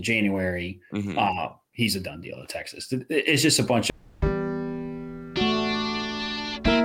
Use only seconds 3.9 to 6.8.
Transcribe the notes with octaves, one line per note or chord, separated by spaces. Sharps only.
E3 G3 B3
A3 D4 F#4
A#3 C4 E4 A#4